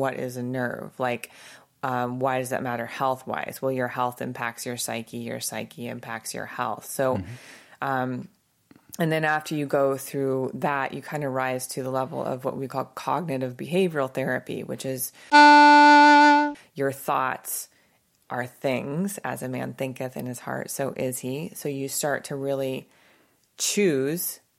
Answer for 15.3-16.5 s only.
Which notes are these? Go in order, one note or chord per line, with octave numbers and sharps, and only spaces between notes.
D4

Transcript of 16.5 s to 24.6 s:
your thoughts are things as a man thinketh in his heart, so is he. So you start to really choose,